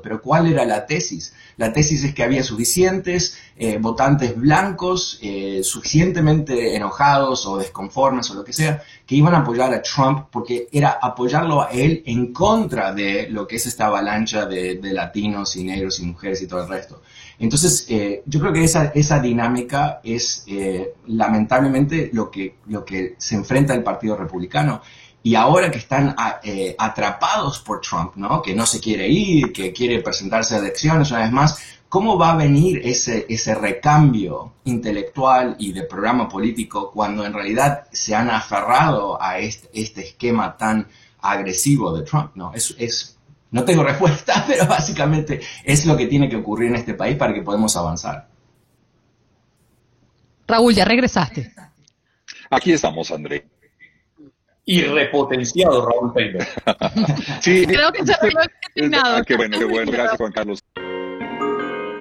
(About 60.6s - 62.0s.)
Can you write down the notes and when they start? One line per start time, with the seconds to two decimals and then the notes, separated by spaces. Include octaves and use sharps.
60.77 F#2 A#4 C5
61.21 E1 A#3 F5 A#5
61.40 D4 G#4 D#6
61.59 D#4 B4 C5